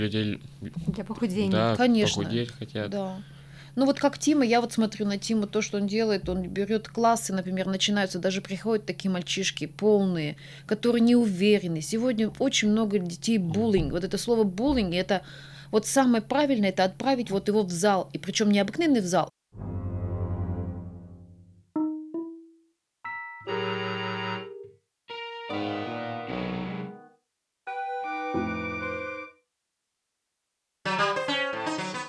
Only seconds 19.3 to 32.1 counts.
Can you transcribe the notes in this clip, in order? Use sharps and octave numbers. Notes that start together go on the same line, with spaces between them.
G1 F2
D#4
E4
A#5 E6 B6
A2 F#3 G4 G#4 A#4 A#5
A#4
G#2 D#3 B3 D5 F5
A#2
B1 C3 F#3
G#3
B4 G5
D#4 D6
F2 A2
C5
F#3
G3
C5
C#4
A2
D#4
F#3
B3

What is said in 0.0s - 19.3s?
людей, Для похудения. да, Конечно. похудеть хотят. Да. Ну вот как Тима, я вот смотрю на Тиму, то, что он делает, он берет классы, например, начинаются, даже приходят такие мальчишки полные, которые не уверены. Сегодня очень много детей буллинг. Вот это слово буллинг, это вот самое правильное, это отправить вот его в зал, и причем не обыкновенный в зал,